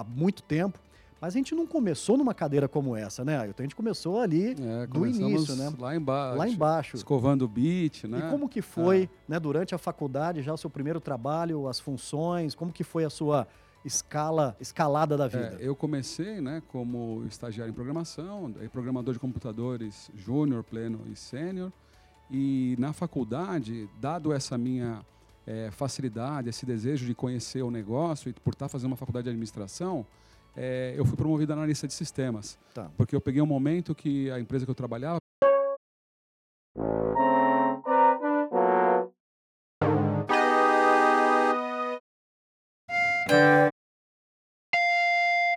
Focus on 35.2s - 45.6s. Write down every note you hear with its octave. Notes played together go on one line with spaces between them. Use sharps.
C#5
A1
C#3 A3 C4 C5 A#5
C4 B4 D5 A#5
D4 B4
F#3 A#3 B3 F4 A4 B4
G#2 D3 D#3
B3 D#4 G4 G#4 D#5
F5
D3 B4 D5 G5
F5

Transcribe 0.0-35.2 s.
muito tempo, Mas a gente não começou numa cadeira como essa, né, Ailton? A gente começou ali é, do início, né? Lá embaixo. Lá embaixo. Escovando o beat, né? E como que foi, é. né, durante a faculdade, já o seu primeiro trabalho, as funções, como que foi a sua escala, escalada da vida? É, eu comecei, né, como estagiário em programação, programador de computadores júnior, pleno e sênior. E na faculdade, dado essa minha é, facilidade, esse desejo de conhecer o negócio e por estar fazendo uma faculdade de administração, é, eu fui promovido analista de sistemas. Tá. Porque eu peguei um momento que a empresa que eu trabalhava